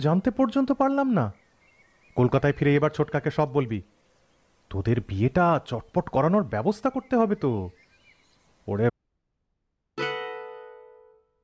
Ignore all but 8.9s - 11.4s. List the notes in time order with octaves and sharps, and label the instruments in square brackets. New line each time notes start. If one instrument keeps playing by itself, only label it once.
[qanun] A4 B4 D#5 F#5